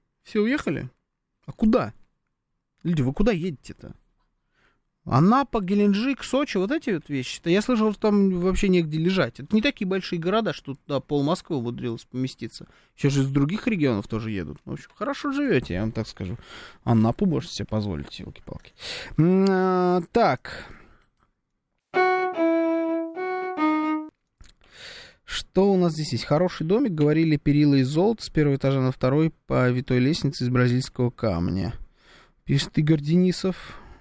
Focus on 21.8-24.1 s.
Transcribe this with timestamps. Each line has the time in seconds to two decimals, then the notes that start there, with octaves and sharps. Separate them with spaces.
21.94 F#4
22.34 E4
23.16 F#4
23.57 D#4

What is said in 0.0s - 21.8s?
Все уехали? А куда? Люди, вы куда едете-то? Анапа, Геленджик, Сочи, вот эти вот вещи. -то, я слышал, что там вообще негде лежать. Это не такие большие города, что туда пол Москвы умудрилось поместиться. Еще же из других регионов тоже едут. В общем, хорошо живете, я вам так скажу. Анапу можете себе позволить, елки-палки. А, так.